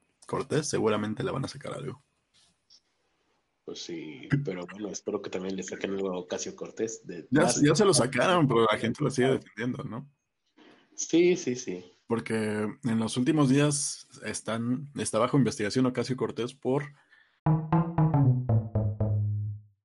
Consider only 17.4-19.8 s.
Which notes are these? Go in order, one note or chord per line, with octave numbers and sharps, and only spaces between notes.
D#3
E3
D#3
C#3
B2
A2
G#2
G#2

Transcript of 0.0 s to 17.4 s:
Cortés, seguramente le van a sacar algo. Pues sí, pero bueno, espero que también le saquen algo a Ocasio Cortés. ya, se lo sacaron, pero la gente lo sigue defendiendo, ¿no? Sí, sí, sí. Porque en los últimos días están, está bajo investigación Ocasio Cortés por